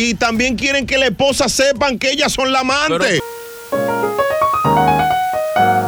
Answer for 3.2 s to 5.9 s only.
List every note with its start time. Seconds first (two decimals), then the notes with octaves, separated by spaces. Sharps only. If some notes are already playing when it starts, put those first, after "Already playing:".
Already playing: A#4
3.72 A#2 G#3 C#4 C#5
3.88 A#4
4.03 G#4
4.19 C#5
4.30 D#5
4.42 C#6
4.53 D#6
4.64 D#2 D#3 G#3 C#4 A#5
4.77 F#5
4.88 G#5
4.99 F#5
5.10 F#5
5.33 D#5
5.56 G#2 F#3 A#3 F#5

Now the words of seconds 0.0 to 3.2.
y también quieren que la esposa sepan que ellas son la amante. Pero,